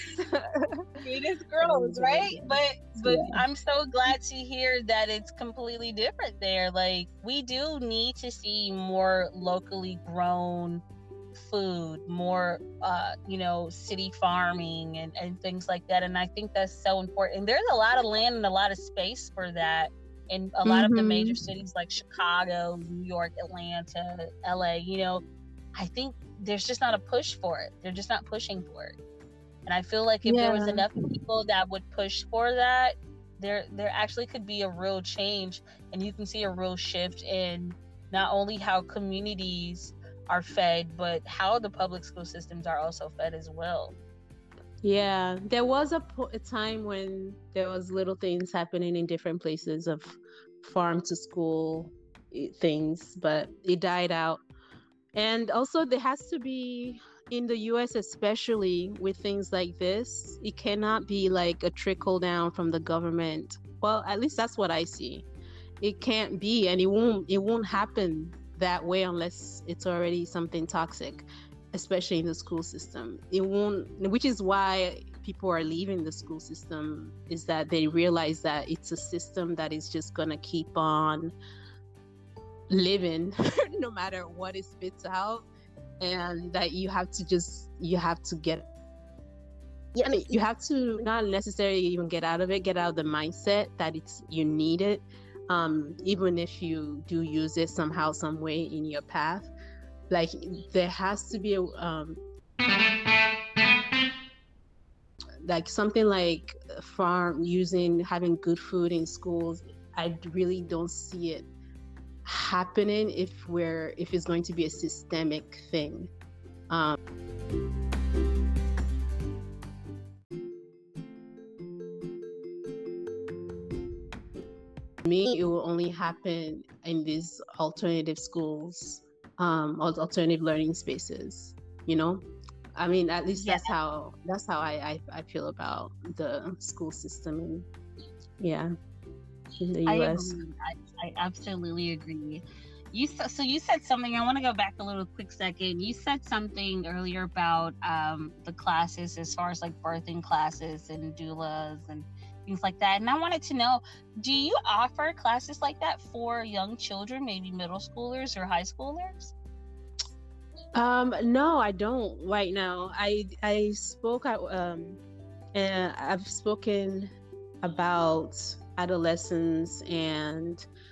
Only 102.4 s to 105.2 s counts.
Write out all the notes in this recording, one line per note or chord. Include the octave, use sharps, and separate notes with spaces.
B3
G3
A3
A3
A3
B3
C4